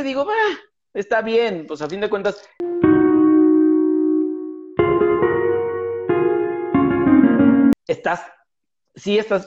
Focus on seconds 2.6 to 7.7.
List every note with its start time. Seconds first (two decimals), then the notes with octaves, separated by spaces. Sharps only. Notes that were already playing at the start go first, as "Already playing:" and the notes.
Already playing: F4
2.84 D#4 F#4
4.79 F4 G#4
5.01 F4 G#4
5.22 F#4 A#4
6.09 F4 G#4
6.74 C#4 F4
6.90 C#4 F4
7.06 C4 D#4
7.23 A#3 C#4
7.39 A#3 C#4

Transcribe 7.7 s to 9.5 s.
estás, sí estás